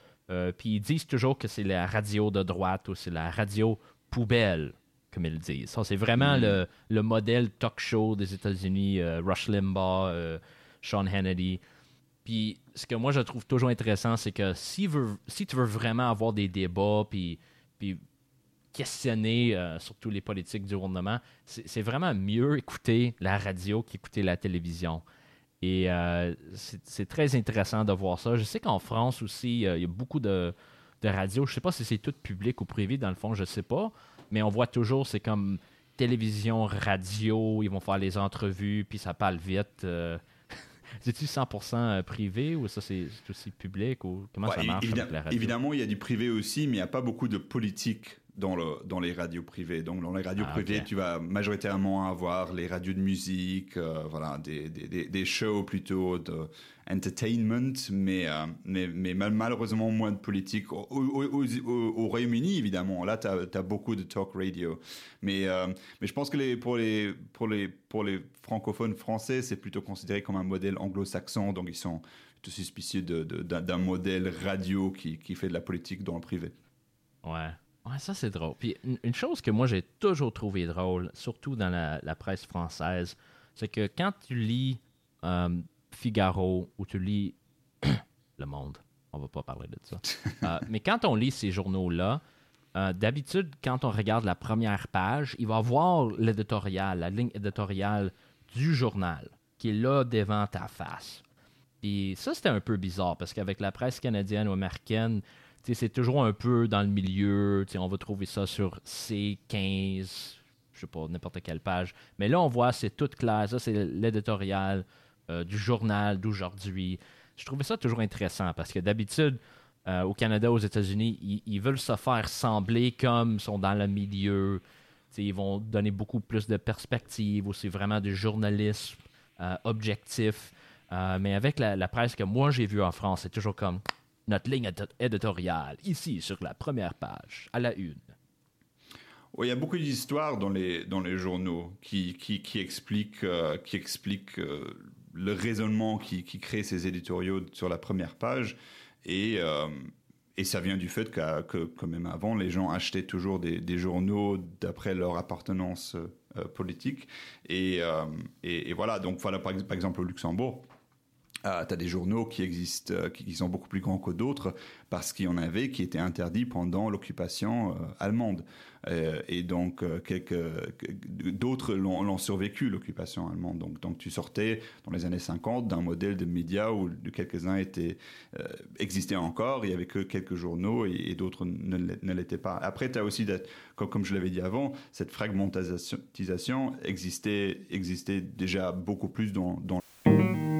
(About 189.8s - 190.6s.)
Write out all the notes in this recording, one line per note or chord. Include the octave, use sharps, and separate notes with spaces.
A2 D#3 G3 A#3
F#3
D#3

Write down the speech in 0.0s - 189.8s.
puis ils disent toujours que c'est la radio de droite ou c'est la radio poubelle, comme ils disent. Ça, c'est vraiment mm-hmm. le, modèle talk show des États-Unis, Rush Limbaugh, Sean Hannity. Puis ce que moi je trouve toujours intéressant, c'est que si, si tu veux vraiment avoir des débats, puis, puis questionner euh, surtout les politiques du gouvernement, c'est vraiment mieux écouter la radio qu'écouter la télévision. Et euh, c'est très intéressant de voir ça. Je sais qu'en France aussi, euh, il y a beaucoup de, de radios. Je ne sais pas si c'est tout public ou privé, dans le fond, je ne sais pas. Mais on voit toujours, c'est comme télévision, radio, ils vont faire les entrevues, puis ça parle vite. C'est-tu 100% euh, privé ou ça c'est aussi public ou comment ça marche avec la radio? Évidemment, il y a du privé aussi, mais il n'y a pas beaucoup de politique dans, le, dans les radios privées. Donc, dans les radios ah, privées, tu vas majoritairement avoir les radios de musique, euh, voilà, des, des, des, shows plutôt de entertainment, mais, euh, mais, mais, malheureusement moins de politique. Au, au, Royaume-Uni, évidemment, là, tu as, beaucoup de talk radio. Mais, euh, mais je pense que les, pour, les, pour, les, pour les francophones français, c'est plutôt considéré comme un modèle anglo-saxon, donc ils sont suspicieux d'un modèle radio qui, qui fait de la politique dans le privé. Ouais. Ouais, ça c'est drôle. Puis une, chose que moi j'ai toujours trouvé drôle, surtout dans la, presse française, c'est que quand tu lis euh, Figaro ou tu lis Le Monde, on va pas parler de ça, euh, mais quand on lit ces journaux-là, euh, d'habitude, quand on regarde la première page, il va voir l'éditorial, la ligne éditoriale du journal, qui est là devant ta face. Puis ça, c'était un peu bizarre, parce qu'avec la presse canadienne ou américaine, c'est toujours un peu dans le milieu. On va trouver ça sur C15, je sais pas, n'importe quelle page. Mais là, on voit, c'est toute classe. Ça, c'est l'éditorial euh, du journal d'aujourd'hui. Je trouvais ça toujours intéressant parce que d'habitude, euh, au Canada, aux États-Unis, ils, veulent se faire sembler comme ils sont dans le milieu. ils vont donner beaucoup plus de perspectives, c'est vraiment du journalisme euh, objectif. mais avec la, la, presse que moi j'ai vue en France, c'est toujours comme notre ligne éditoriale, ici sur la première page, à la une. Oui, il y a beaucoup d'histoires dans les, dans les journaux qui, qui, qui expliquent, euh, qui expliquent euh, le raisonnement qui, qui, crée ces éditoriaux sur la première page. Et, et ça vient du fait que, que, même avant, les gens achetaient toujours des, des journaux d'après leur appartenance politique. Et, et, voilà, donc voilà, par exemple au Luxembourg, ah, tu as des journaux qui existent, euh, qui, sont beaucoup plus grands que d'autres, parce qu'il y en avait qui étaient interdits pendant l'occupation euh, allemande. Euh, et donc, quelques, d'autres l'ont, survécu, l'occupation allemande. Donc, tu sortais dans les années 50 d'un modèle de médias où quelques-uns étaient, existaient encore, il y avait que quelques journaux et, d'autres ne, l'étaient pas. Après, tu as aussi, comme, comme je l'avais dit avant, cette fragmentisation existait, existait déjà beaucoup plus dans, dans